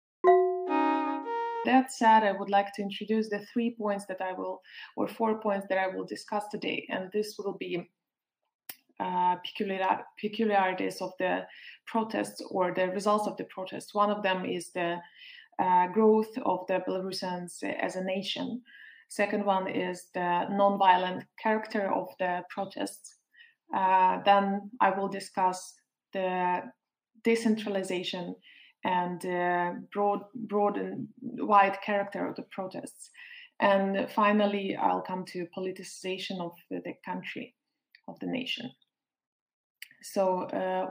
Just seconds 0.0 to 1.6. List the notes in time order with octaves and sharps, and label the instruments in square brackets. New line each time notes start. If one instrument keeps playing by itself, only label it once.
[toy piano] F#4 F5
[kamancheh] C#4 D#4
A#4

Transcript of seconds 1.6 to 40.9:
that said, I would like to introduce the three points that I will, or four points that I will discuss today. And this will be uh, peculiar, peculiarities of the protests or the results of the protests. One of them is the uh, growth of the Belarusians as a nation. Second one is the non-violent character of the protests. Uh, then I will discuss the decentralization and uh, broad, broad and wide character of the protests. And finally, I'll come to politicization of the, country, of the nation. So uh,